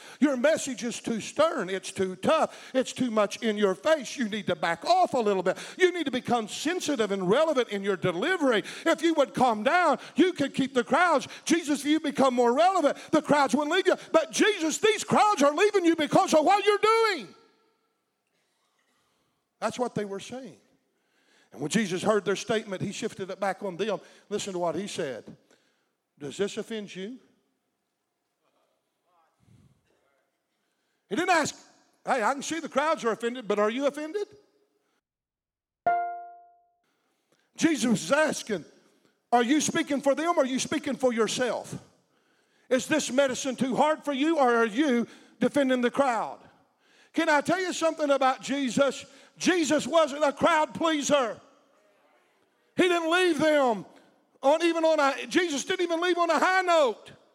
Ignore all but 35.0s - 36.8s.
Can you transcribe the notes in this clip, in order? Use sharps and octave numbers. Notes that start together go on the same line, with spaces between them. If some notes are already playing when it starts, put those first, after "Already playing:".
F5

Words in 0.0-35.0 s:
Your message is too stern. It's too tough. It's too much in your face. You need to back off a little bit. You need to become sensitive and relevant in your delivery. If you would calm down, you could keep the crowds. Jesus, if you become more relevant, the crowds wouldn't leave you. But Jesus, these crowds are leaving you because of what you're doing. That's what they were saying. And when Jesus heard their statement, he shifted it back on them. Listen to what he said Does this offend you? He didn't ask, Hey, I can see the crowds are offended, but are you offended?